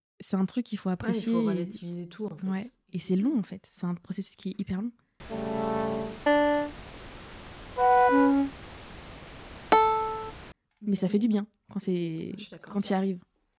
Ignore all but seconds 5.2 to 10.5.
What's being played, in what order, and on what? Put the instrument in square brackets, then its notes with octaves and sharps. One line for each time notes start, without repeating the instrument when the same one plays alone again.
[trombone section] C#3 G3 A3
[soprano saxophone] D4
[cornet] B4 [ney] F#5
[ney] C#4
[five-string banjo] A4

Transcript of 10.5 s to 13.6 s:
Mais ça fait du bien quand c'est quand y arrives.